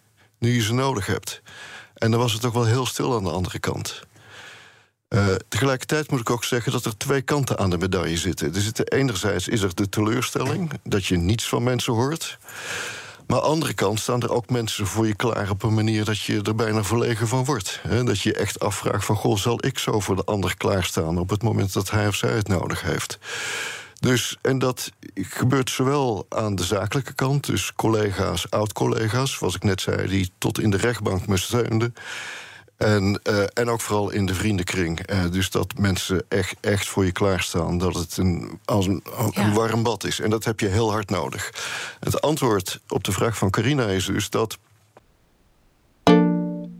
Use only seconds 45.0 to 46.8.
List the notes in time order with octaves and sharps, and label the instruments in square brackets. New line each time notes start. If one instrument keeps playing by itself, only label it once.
[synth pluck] F3 A#3 [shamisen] D4 A4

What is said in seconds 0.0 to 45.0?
nu je ze nodig hebt. En dan was het ook wel heel stil aan de andere kant. Uh, tegelijkertijd moet ik ook zeggen dat er twee kanten aan de medaille zitten. Er enerzijds is er de teleurstelling dat je niets van mensen hoort. Maar aan de andere kant staan er ook mensen voor je klaar op een manier dat je er bijna verlegen van wordt. Dat je echt afvraagt van goh, zal ik zo voor de ander klaarstaan op het moment dat hij of zij het nodig heeft. Dus, en dat gebeurt zowel aan de zakelijke kant, dus collega's, oud-collega's, zoals ik net zei, die tot in de rechtbank me steunden. En, uh, en ook vooral in de vriendenkring. Uh, dus dat mensen echt, echt voor je klaarstaan. Dat het een, als een, ja. een warm bad is. En dat heb je heel hard nodig. Het antwoord op de vraag van Carina is dus dat